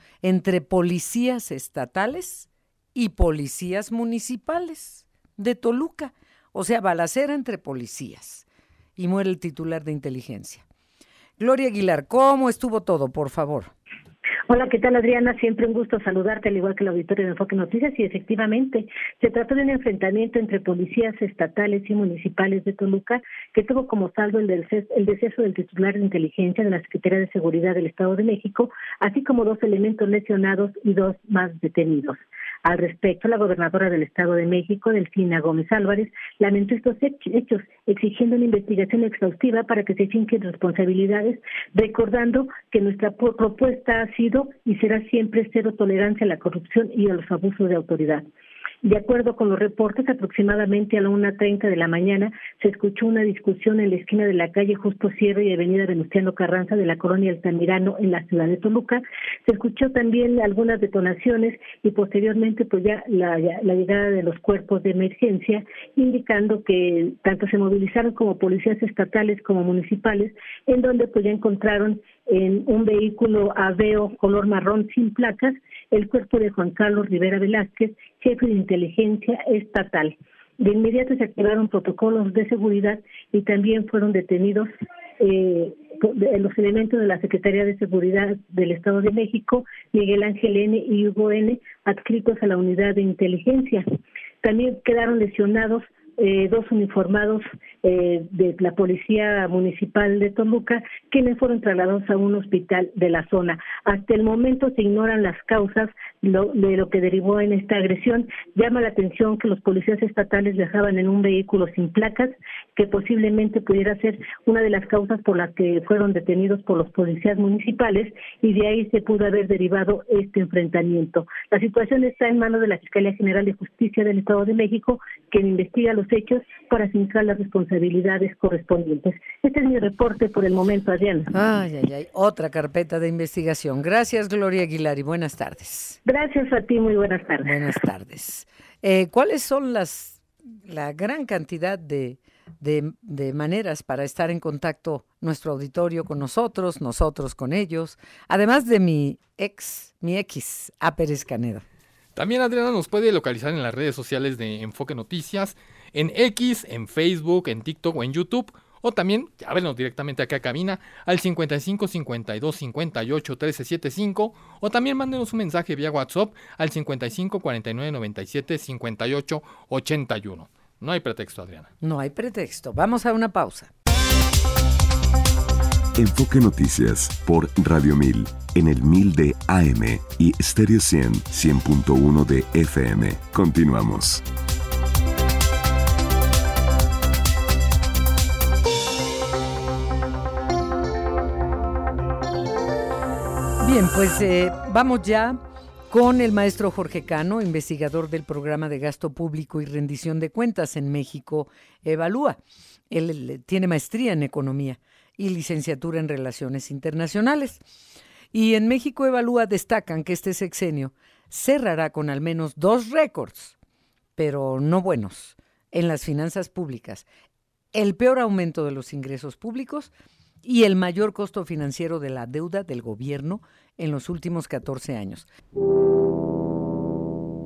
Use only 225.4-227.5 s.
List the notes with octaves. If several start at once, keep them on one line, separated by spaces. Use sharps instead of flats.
E2 C3 E3 G3 G4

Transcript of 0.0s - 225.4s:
Entre policías estatales y policías municipales de Toluca. O sea, balacera entre policías. Y muere el titular de inteligencia. Gloria Aguilar, ¿cómo estuvo todo, por favor? Hola, ¿qué tal Adriana? Siempre un gusto saludarte, al igual que el auditorio de Enfoque Noticias. Y efectivamente, se trató de un enfrentamiento entre policías estatales y municipales de Toluca que tuvo como saldo el, el deceso del titular de inteligencia de la Secretaría de Seguridad del Estado de México, así como dos elementos lesionados y dos más detenidos. Al respecto, la gobernadora del Estado de México, Delfina Gómez Álvarez, lamentó estos hechos, exigiendo una investigación exhaustiva para que se finquen responsabilidades, recordando que nuestra propuesta ha sido y será siempre cero tolerancia a la corrupción y a los abusos de autoridad. De acuerdo con los reportes, aproximadamente a la 1.30 de la mañana se escuchó una discusión en la esquina de la calle Justo Sierra y Avenida Venustiano Carranza de la colonia Altamirano en la ciudad de Toluca. Se escuchó también algunas detonaciones y posteriormente pues ya la, la llegada de los cuerpos de emergencia indicando que tanto se movilizaron como policías estatales como municipales en donde pues ya encontraron en un vehículo Aveo color marrón sin placas el cuerpo de Juan Carlos Rivera Velázquez, jefe de inteligencia estatal. De inmediato se activaron protocolos de seguridad y también fueron detenidos eh, los elementos de la Secretaría de Seguridad del Estado de México, Miguel Ángel N. y Hugo N., adscritos a la unidad de inteligencia. También quedaron lesionados eh, dos uniformados eh, de la Policía Municipal de Toluca, quienes fueron trasladados a un hospital de la zona. Hasta el momento se ignoran las causas de lo que derivó en esta agresión. Llama la atención que los policías estatales viajaban en un vehículo sin placas, que posiblemente pudiera ser una de las causas por las que fueron detenidos por los policías municipales y de ahí se pudo haber derivado este enfrentamiento. La situación está en manos de la Fiscalía General de Justicia del Estado de México, quien investiga los hechos para fijar las responsabilidades correspondientes. Este es mi reporte por el momento, Adriana. Ay, ay, ay, otra carpeta de investigación. Gracias, Gloria Aguilar, y buenas tardes. A ti, muy buenas tardes. Buenas tardes. Eh, ¿Cuáles son las la gran cantidad de de, de, maneras para estar en contacto nuestro auditorio con nosotros, nosotros con ellos, además de mi ex, mi ex, A Pérez Canedo. También Adriana nos puede localizar en las redes sociales de Enfoque Noticias, en X, en Facebook, en TikTok o en YouTube o también, llávenos directamente acá a cabina al 55 52 58 13 75 o también mándenos un mensaje vía WhatsApp al 55 49 97 58 81. No hay pretexto, Adriana. No hay pretexto. Vamos a una pausa. Enfoque Noticias por Radio 1000 en el 1000 de AM y Stereo 100 100.1 de FM. Continuamos. Bien, pues eh, vamos ya con el maestro Jorge Cano, investigador del programa de gasto público y rendición de cuentas en México Evalúa. Él tiene maestría en economía y licenciatura en relaciones internacionales. Y en México Evalúa destacan que este sexenio cerrará con al menos dos récords, pero no buenos, en las finanzas públicas. El peor aumento de los ingresos públicos y el mayor costo financiero de la deuda del gobierno en los últimos 14 años.